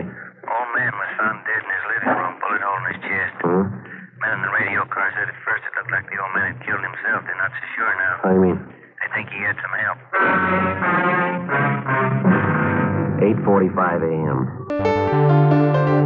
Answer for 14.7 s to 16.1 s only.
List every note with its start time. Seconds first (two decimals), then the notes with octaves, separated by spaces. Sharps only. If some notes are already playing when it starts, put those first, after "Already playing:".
Already playing: D4
14.79 G2
14.85 A4
14.96 G2
15.07 D3 G4
15.29 F4
15.51 D4
15.74 C5
15.87 G4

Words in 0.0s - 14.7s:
Old man was found dead in his living room, bullet hole in his chest. Hmm? Men in the radio car said at first it looked like the old man had killed himself. They're not so sure now. How do you mean? Think he had some help. 8.45 a.m.